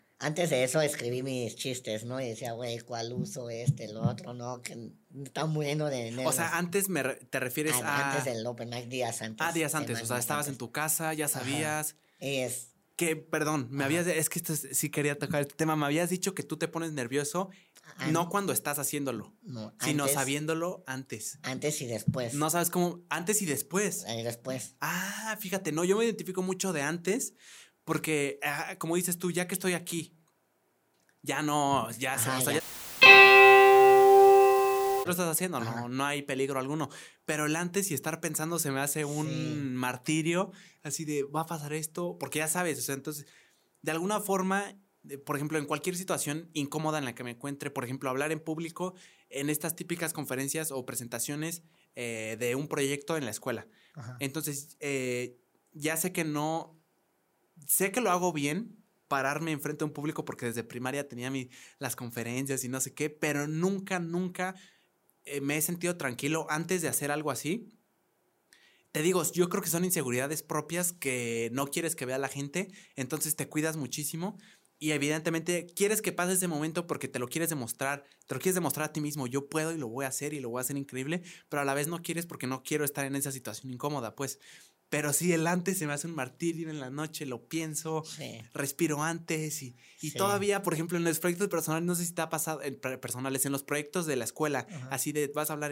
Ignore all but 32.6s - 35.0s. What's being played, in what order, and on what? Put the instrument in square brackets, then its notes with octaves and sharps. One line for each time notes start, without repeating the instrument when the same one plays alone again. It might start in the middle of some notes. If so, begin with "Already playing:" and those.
[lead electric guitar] G4 C5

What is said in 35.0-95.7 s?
lo estás haciendo, no, no hay peligro alguno. Pero el antes y estar pensando se me hace un martirio, así de, va a pasar esto, porque ya sabes, o sea, entonces, de alguna forma, por ejemplo, en cualquier situación incómoda en la que me encuentre, por ejemplo, hablar en público en estas típicas conferencias o presentaciones eh, de un proyecto en la escuela. Entonces, eh, ya sé que no, sé que lo hago bien, pararme enfrente a un público porque desde primaria tenía mi, las conferencias y no sé qué, pero nunca, nunca eh, me he sentido tranquilo antes de hacer algo así. Te digo, yo creo que son inseguridades propias que no quieres que vea la gente, entonces te cuidas muchísimo y evidentemente quieres que pase ese momento porque te lo quieres demostrar, te lo quieres demostrar a ti mismo, yo puedo y lo voy a hacer y lo voy a hacer increíble, pero a la vez no quieres porque no quiero estar en esa situación incómoda, pues. Pero sí, el antes se me hace un martirio en la noche, lo pienso, respiro antes y, y todavía, por ejemplo, en los proyectos personales, no sé si te ha pasado, en personales, en los proyectos de la escuela, así de vas a hablar